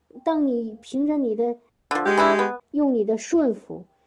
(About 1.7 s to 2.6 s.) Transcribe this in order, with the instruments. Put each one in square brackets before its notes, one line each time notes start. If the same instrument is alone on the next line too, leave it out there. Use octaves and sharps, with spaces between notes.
[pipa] D3 F3
[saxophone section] G#3 G4
[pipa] E3 D4 E4
B3